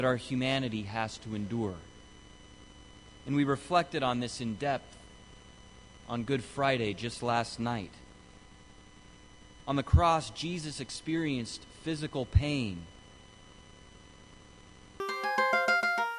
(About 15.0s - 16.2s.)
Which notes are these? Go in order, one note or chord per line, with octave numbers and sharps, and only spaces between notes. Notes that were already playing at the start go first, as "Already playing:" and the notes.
Already playing: G4
C5
G#5
C5
F5
F5
F5
A#4